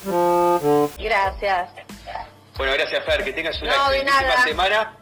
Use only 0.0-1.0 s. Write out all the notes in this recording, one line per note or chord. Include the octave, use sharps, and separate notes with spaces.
G3
F3
D3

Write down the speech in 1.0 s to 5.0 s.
Gracias. Bueno, gracias Fer, que tengas una No, excelentísima semana.